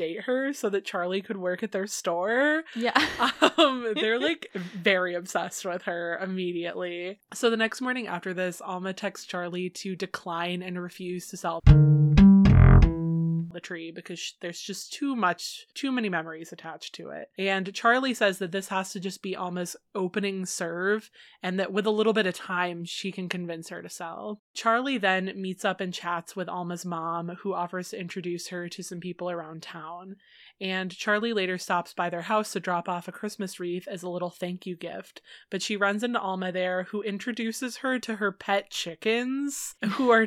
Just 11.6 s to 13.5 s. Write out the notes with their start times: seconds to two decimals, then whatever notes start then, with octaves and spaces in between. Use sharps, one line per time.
11.67 D3 D#3
12.17 G3
12.45 F1 F#2
12.82 E3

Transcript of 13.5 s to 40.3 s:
the tree because sh- there's just too much, too many memories attached to it. And Charlie says that this has to just be Alma's opening serve and that with a little bit of time, she can convince her to sell. Charlie then meets up and chats with Alma's mom, who offers to introduce her to some people around town. And Charlie later stops by their house to drop off a Christmas wreath as a little thank you gift. But she runs into Alma there, who introduces her to her pet chickens, who are